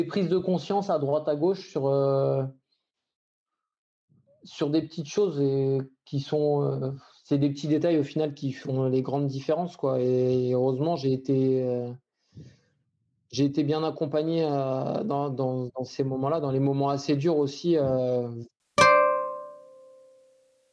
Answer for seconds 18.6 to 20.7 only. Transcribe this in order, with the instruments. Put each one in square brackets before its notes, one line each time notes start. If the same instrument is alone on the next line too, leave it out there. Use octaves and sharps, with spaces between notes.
[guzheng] C5 D5